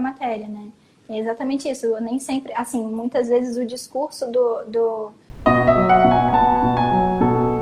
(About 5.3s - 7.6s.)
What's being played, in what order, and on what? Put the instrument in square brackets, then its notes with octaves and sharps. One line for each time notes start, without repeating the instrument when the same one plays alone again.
[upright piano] B2 D#5
E5
F#3
F#5
B2
G#5
G#5
B3 A5
B2
G#5
F#3
B2 A4